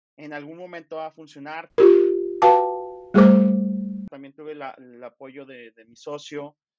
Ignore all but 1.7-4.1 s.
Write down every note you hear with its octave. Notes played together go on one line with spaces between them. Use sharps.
F4 G4 A#4
F#4 B4 F5 G5 A5 D6
G3 A3 G#4 A#4 C5 D6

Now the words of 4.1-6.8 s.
También tuve la, el apoyo de, de mi socio,